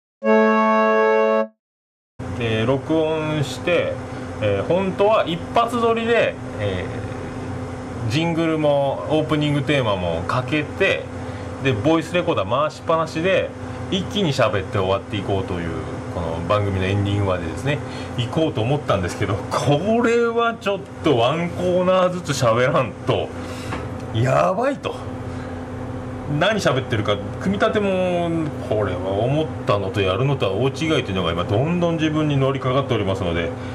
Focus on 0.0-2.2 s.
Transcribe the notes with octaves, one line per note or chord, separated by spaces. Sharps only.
A3 C#5